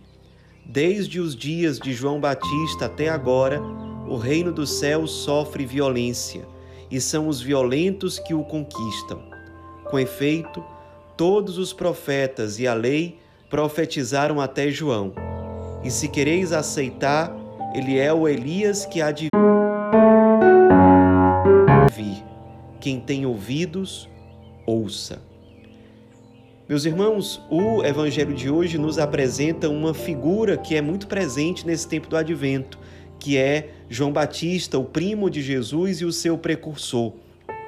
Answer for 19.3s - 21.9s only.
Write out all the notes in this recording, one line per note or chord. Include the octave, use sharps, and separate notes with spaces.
G#3
A3
F#4
F#2
G3
C#2